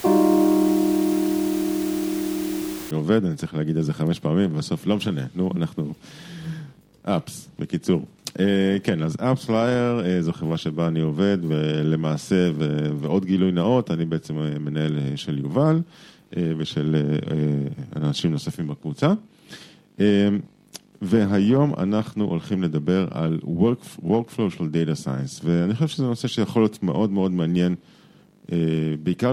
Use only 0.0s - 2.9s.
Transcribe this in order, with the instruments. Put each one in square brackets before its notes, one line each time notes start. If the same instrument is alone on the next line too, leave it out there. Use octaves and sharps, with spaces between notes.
[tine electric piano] G3 D#4 F4 F#4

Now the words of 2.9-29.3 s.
עובד, אני צריך להגיד את זה חמש פעמים, ובסוף לא משנה, נו, אנחנו... Apps, בקיצור. אה, כן, אז פלייר אה, זו חברה שבה אני עובד, ולמעשה, ועוד גילוי נאות, אני בעצם אה, מנהל של יובל, ושל אנשים נוספים בקבוצה. והיום אנחנו הולכים לדבר על work, workflow של Data Science, ואני חושב שזה נושא שיכול להיות מאוד מאוד מעניין, בעיקר